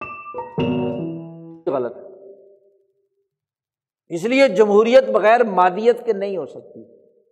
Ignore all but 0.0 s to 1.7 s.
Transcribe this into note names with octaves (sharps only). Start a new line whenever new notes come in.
D6 E7
B4 A#5
G#1 B2 F#3 A#4 E7 F7
E3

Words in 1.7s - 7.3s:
غلط ہے۔ اس لیے جمہوریت بغیر مادیت کے نہیں ہو سکتی۔